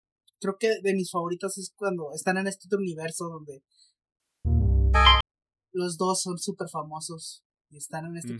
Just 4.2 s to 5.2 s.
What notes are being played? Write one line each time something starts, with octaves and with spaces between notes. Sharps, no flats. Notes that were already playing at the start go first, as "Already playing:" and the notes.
D#2 A#2
C2 G2
A4 D#5 G#5 D7
C6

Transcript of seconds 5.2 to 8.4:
los dos son súper famosos y están en este Ujú.